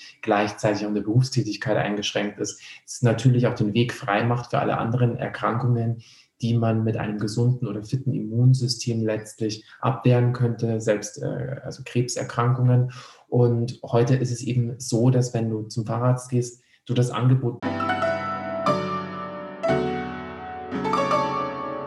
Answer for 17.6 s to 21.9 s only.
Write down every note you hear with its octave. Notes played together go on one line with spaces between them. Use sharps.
G2 E3 G3 B3
E6
F#5 F#6
E5 E6
G2 D3 F#3 D5 D6
E5
E2 D3 F#3 A3 F#4 F#5
E2 C#3 F#3
A4 A5
D6
C#5 C#6
D5 D6